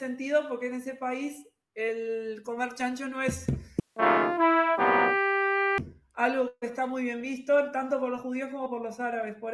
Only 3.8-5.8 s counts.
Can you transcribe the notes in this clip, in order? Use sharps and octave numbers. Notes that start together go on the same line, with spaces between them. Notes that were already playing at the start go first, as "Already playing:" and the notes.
D#2 C#3 F#3 A3 F4
E4
C2 A#2 F#3 B3 G4